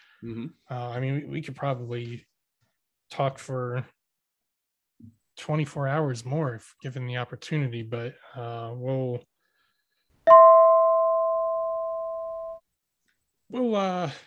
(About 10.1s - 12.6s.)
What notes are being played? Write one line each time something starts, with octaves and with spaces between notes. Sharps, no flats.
E5 C6